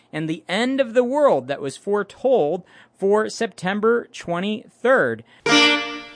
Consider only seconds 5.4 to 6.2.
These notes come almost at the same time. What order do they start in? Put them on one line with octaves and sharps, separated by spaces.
A#4 A#3 D4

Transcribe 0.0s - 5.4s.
and the end of the world that was foretold for September 23rd.